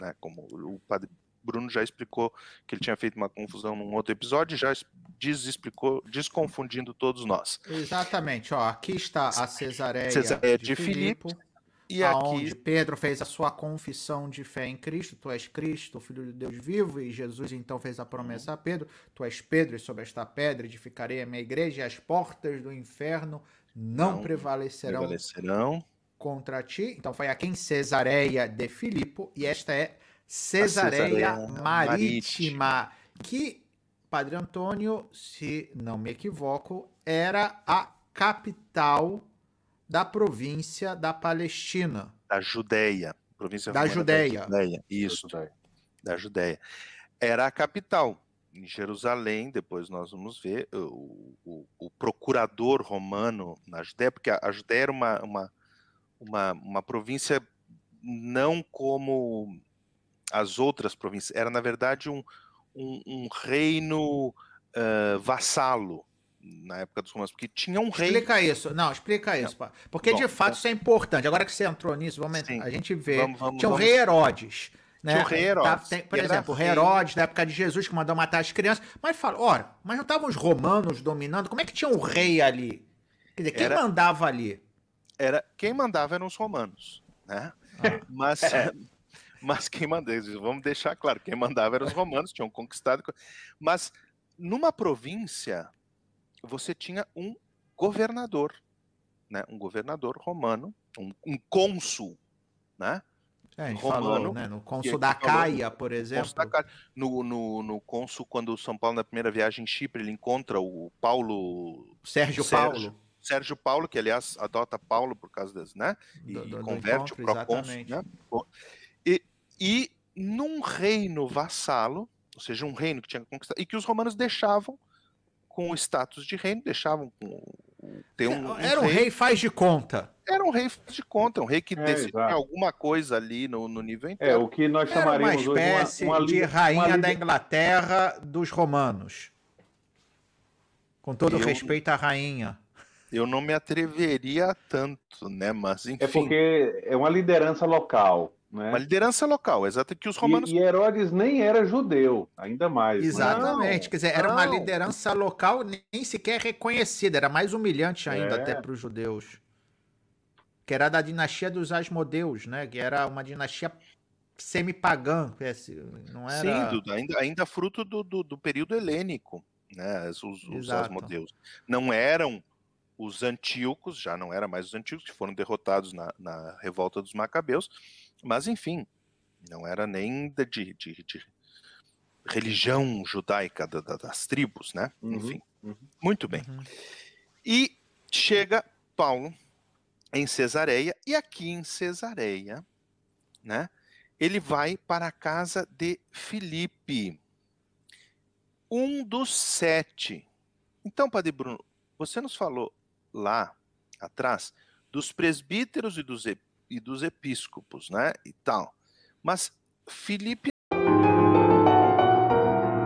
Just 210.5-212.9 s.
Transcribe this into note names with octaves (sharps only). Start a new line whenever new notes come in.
F3 G4 G5
G#2
F3 G#4 G#5
G#2
F3 A4 A5
G#2 A4 A5
F3 F#4 F#5
G#2 F4 F5
A#2 F#4 F#5
F#3
C2 A#4 A#5
C2
A#2